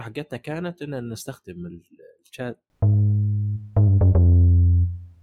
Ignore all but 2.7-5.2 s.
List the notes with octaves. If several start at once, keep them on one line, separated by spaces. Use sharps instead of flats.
G#2
G#2
G2
F#2
F2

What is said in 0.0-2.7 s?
حقتنا كانت ان نستخدم ال